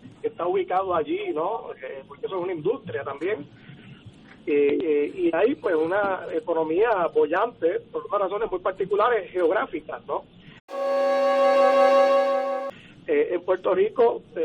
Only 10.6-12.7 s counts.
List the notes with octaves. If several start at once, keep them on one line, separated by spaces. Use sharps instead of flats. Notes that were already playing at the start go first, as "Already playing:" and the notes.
C4 C#5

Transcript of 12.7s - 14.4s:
Eh, en Puerto Rico